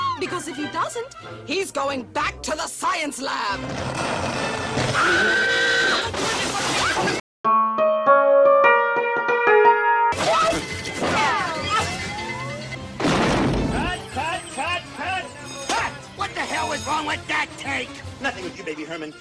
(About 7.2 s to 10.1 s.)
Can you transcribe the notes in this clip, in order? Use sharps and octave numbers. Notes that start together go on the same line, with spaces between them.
A3
D#5
C#4
D5
A#4
A#4
A#4
A#4
G#4
A#5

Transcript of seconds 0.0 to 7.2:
Because if he doesn't, he's going back to the science lab.